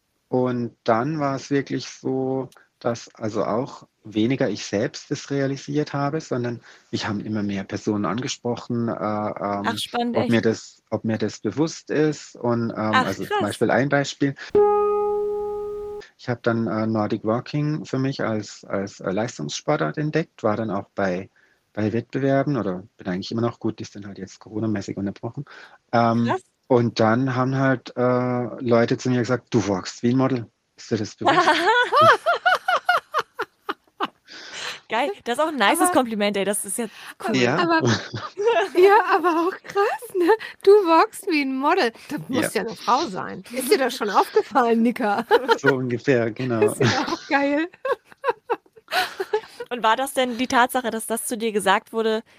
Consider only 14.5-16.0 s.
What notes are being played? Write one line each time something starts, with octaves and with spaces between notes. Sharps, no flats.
G#4